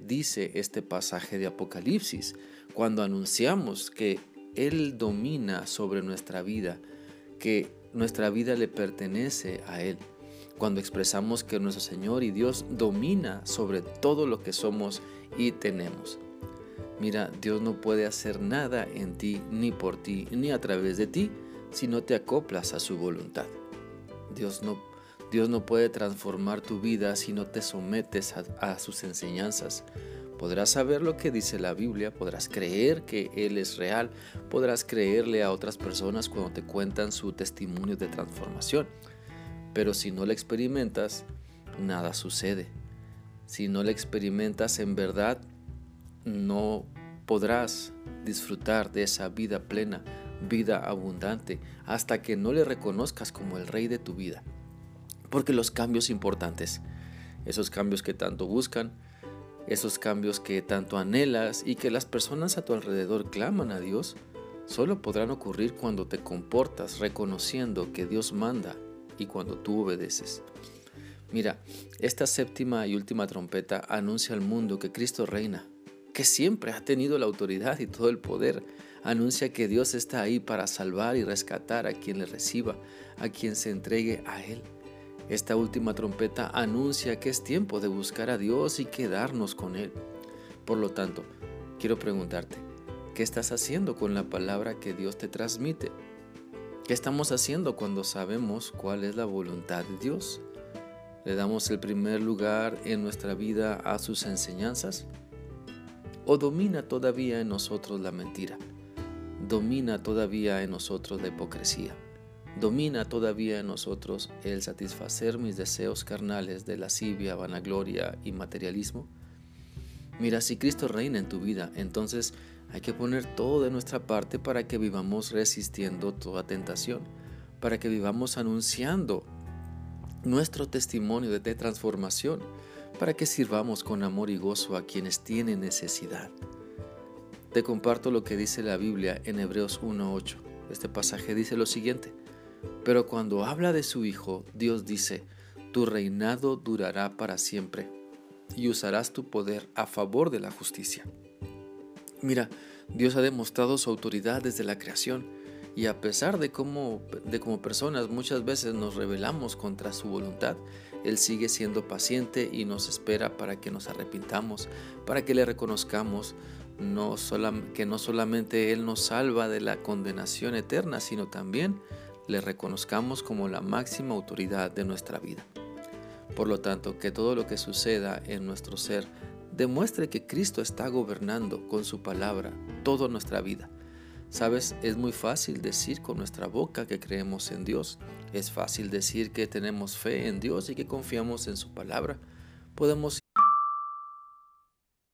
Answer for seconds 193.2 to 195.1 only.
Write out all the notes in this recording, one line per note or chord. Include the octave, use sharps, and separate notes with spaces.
D6 E6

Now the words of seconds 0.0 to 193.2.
dice este pasaje de Apocalipsis, cuando anunciamos que Él domina sobre nuestra vida, que nuestra vida le pertenece a Él cuando expresamos que nuestro Señor y Dios domina sobre todo lo que somos y tenemos. Mira, Dios no puede hacer nada en ti, ni por ti, ni a través de ti, si no te acoplas a su voluntad. Dios no, Dios no puede transformar tu vida si no te sometes a, a sus enseñanzas. Podrás saber lo que dice la Biblia, podrás creer que Él es real, podrás creerle a otras personas cuando te cuentan su testimonio de transformación. Pero si no la experimentas, nada sucede. Si no la experimentas en verdad, no podrás disfrutar de esa vida plena, vida abundante, hasta que no le reconozcas como el rey de tu vida. Porque los cambios importantes, esos cambios que tanto buscan, esos cambios que tanto anhelas y que las personas a tu alrededor claman a Dios, solo podrán ocurrir cuando te comportas reconociendo que Dios manda y cuando tú obedeces. Mira, esta séptima y última trompeta anuncia al mundo que Cristo reina, que siempre ha tenido la autoridad y todo el poder. Anuncia que Dios está ahí para salvar y rescatar a quien le reciba, a quien se entregue a Él. Esta última trompeta anuncia que es tiempo de buscar a Dios y quedarnos con Él. Por lo tanto, quiero preguntarte, ¿qué estás haciendo con la palabra que Dios te transmite? ¿Qué estamos haciendo cuando sabemos cuál es la voluntad de Dios? ¿Le damos el primer lugar en nuestra vida a sus enseñanzas? ¿O domina todavía en nosotros la mentira? ¿Domina todavía en nosotros la hipocresía? ¿Domina todavía en nosotros el satisfacer mis deseos carnales de lascivia, vanagloria y materialismo? Mira, si Cristo reina en tu vida, entonces hay que poner todo de nuestra parte para que vivamos resistiendo toda tentación, para que vivamos anunciando nuestro testimonio de transformación, para que sirvamos con amor y gozo a quienes tienen necesidad. Te comparto lo que dice la Biblia en Hebreos 1.8. Este pasaje dice lo siguiente, pero cuando habla de su Hijo, Dios dice, tu reinado durará para siempre y usarás tu poder a favor de la justicia. Mira, Dios ha demostrado su autoridad desde la creación y a pesar de cómo, de como personas muchas veces nos rebelamos contra su voluntad, Él sigue siendo paciente y nos espera para que nos arrepintamos, para que le reconozcamos no que no solamente Él nos salva de la condenación eterna, sino también le reconozcamos como la máxima autoridad de nuestra vida. Por lo tanto, que todo lo que suceda en nuestro ser demuestre que Cristo está gobernando con su palabra toda nuestra vida. Sabes, es muy fácil decir con nuestra boca que creemos en Dios. Es fácil decir que tenemos fe en Dios y que confiamos en su palabra. Podemos